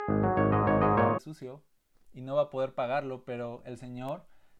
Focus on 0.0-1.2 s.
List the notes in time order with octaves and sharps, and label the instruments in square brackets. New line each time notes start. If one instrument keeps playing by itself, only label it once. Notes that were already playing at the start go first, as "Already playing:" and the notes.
Already playing: [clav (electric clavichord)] G#4
G#1
F#3
G#1 C#5
G#2 D#5
G#1 C#5
G#2 D#5
A#2 C#5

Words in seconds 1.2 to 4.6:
sucio y no va a poder pagarlo, pero el Señor